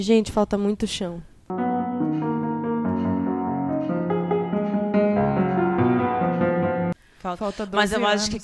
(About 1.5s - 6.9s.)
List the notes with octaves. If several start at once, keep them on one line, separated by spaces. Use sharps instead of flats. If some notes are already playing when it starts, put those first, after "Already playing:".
Already playing: F#3
B3
B3
D#3
A#3
A#3
A#3
F#2
F#2
F#3
C#3
D#4
F3
G#4
G#4
G#3
G#3
G#3
C#2
F#3
F4
B2
B3
F3
F3
F3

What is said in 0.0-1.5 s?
Gente, falta muito chão.